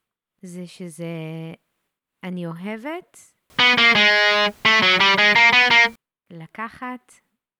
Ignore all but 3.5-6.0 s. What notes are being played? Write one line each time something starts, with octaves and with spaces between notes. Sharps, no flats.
B3
A#3
G#3
A3
F#3
G3
G#3
A#3
B3
A#3